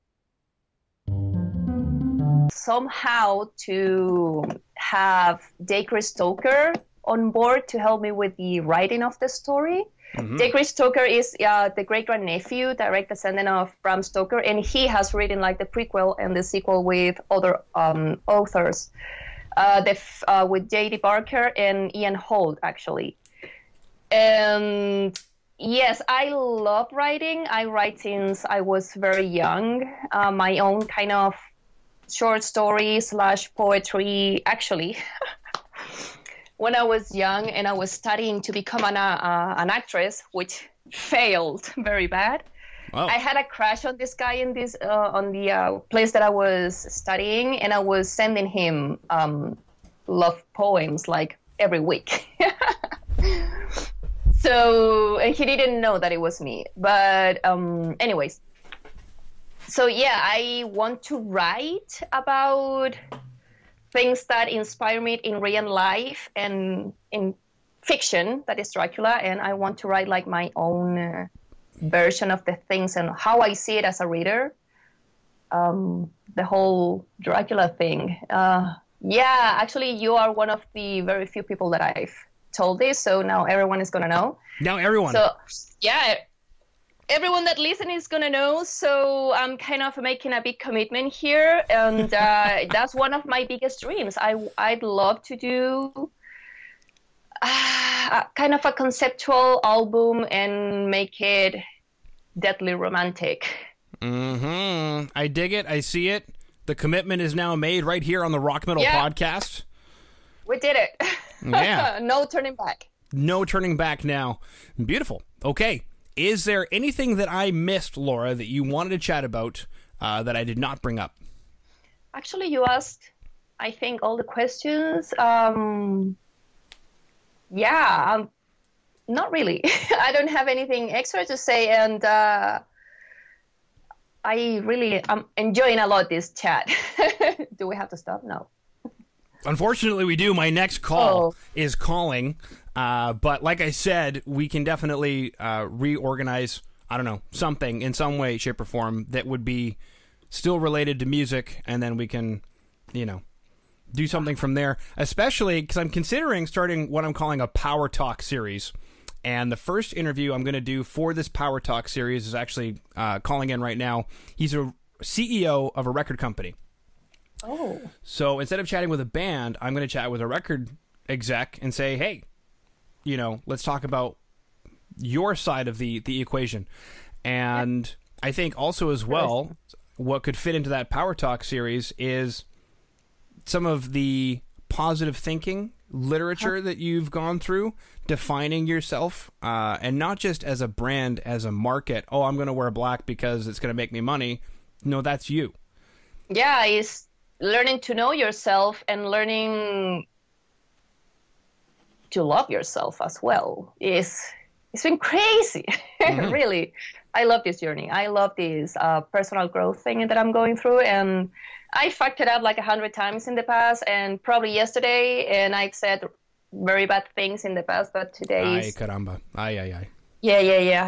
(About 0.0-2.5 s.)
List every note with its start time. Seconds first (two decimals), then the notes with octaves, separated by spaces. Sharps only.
1.08 G2
1.34 F3
1.54 E2
1.67 B3
1.79 D2
2.01 C4
2.19 D3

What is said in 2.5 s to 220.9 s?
somehow to have Dacre Stoker on board to help me with the writing of the story. Mm Dacre Stoker is uh, the great grandnephew, direct descendant of Bram Stoker, and he has written like the prequel and the sequel with other um, authors, uh, the, uh, with J.D. Barker and Ian Holt, actually. And yes, I love writing. I write since I was very young. Uh, my own kind of short story slash poetry, actually. when I was young and I was studying to become an, uh, an actress, which failed very bad. Wow. I had a crush on this guy in this uh, on the uh, place that I was studying, and I was sending him um, love poems like every week. so and he didn't know that it was me. But um, anyways, so yeah, I want to write about things that inspire me in real life and in fiction that is Dracula, and I want to write like my own uh, version of the things and how I see it as a reader. Um, the whole Dracula thing. Uh, yeah, actually, you are one of the very few people that I've told this, so now everyone is gonna know. Now everyone. So yeah, everyone that listens is gonna know. So I'm kind of making a big commitment here, and uh, that's one of my biggest dreams. I I'd love to do. Uh, kind of a conceptual album and make it deadly romantic. Hmm. I dig it. I see it. The commitment is now made right here on the Rock Metal Yeah. Podcast. We did it. Yeah. no turning back. No turning back now. Beautiful. Okay. Is there anything that I missed, Laura, that you wanted to chat about uh, that I did not bring up? Actually, you asked, I think, all the questions. Um, yeah, um, not really. I don't have anything extra to say, and uh, I really am enjoying a lot this chat. Do we have to stop? No. Unfortunately, we do. My next call Oh. is calling. Uh, but like I said, we can definitely uh, reorganize, I don't know, something in some way, shape, or form that would be still related to music, and then we can, you know, do something from there. Especially because I'm considering starting what I'm calling a Power Talk series. And the first interview I'm going to do for this Power Talk series is actually uh, calling in right now. He's a CEO of a record company. Oh. So instead of chatting with a band, I'm going to chat with a record exec and say, "Hey, you know, let's talk about your side of the the equation." And I think also as well, what could fit into that Power Talk series is some of the positive thinking literature that you've gone through, defining yourself, uh, and not just as a brand, as a market. Oh, I'm going to wear black because it's going to make me money. No, that's you. Yeah, it's learning to know yourself and learning to love yourself as well. is it's been crazy, really. I love this journey. I love this uh, personal growth thing that I'm going through, and I fucked it up like a hundred times in the past, and probably yesterday, and I've said very bad things in the past, but today Ay, is caramba. Ay, ay, ay. yeah, yeah, yeah.